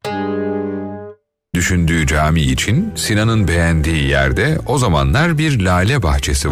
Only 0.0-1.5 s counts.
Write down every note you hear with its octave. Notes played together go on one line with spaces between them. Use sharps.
G2 G#3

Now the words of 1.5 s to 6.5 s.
düşündüğü cami için Sinan'ın beğendiği yerde o zamanlar bir lale bahçesi